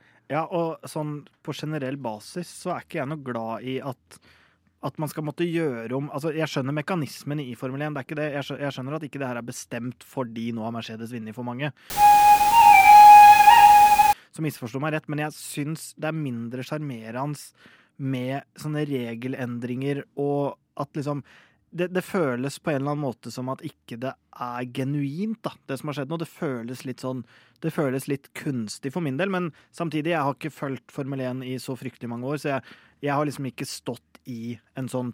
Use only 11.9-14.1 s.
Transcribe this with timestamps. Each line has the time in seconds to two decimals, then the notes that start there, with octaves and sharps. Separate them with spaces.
11.97 G#5
12.51 A#5
12.62 G#5
12.73 G5
12.83 G#5
13.50 A#5
13.58 G#5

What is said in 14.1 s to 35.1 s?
Så misforsto meg rett, men jeg syns det er mindre sjarmerende med sånne regelendringer og at liksom det, det, føles på en eller annen måte som at ikke det er genuint, da, det som har skjedd nå. Det føles litt sånn Det føles litt kunstig for min del, men samtidig, jeg har ikke fulgt Formel 1 i så fryktelig mange år, så jeg, jeg har liksom ikke stått i en sånn